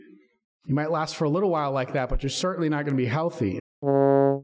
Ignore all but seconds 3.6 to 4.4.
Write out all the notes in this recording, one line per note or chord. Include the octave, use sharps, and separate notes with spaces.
C#3